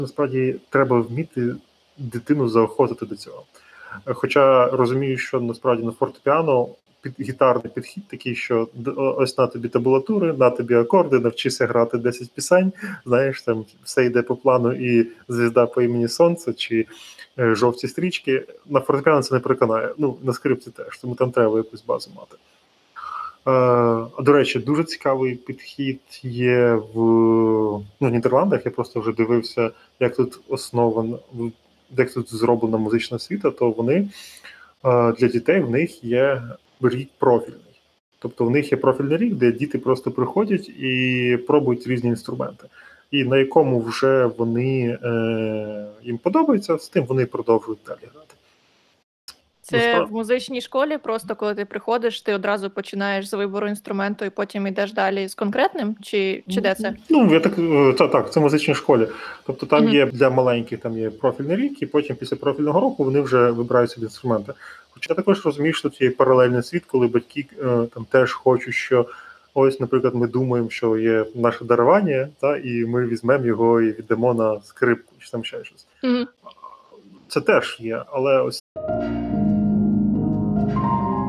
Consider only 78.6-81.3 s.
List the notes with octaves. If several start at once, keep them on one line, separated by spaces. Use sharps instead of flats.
D#5
A#1 F5
G#2 D#3 G#3 D#4
A#1
G#2 D#3 G#3 D#4
C2 F5
C6
A#5
C3 G3
G#5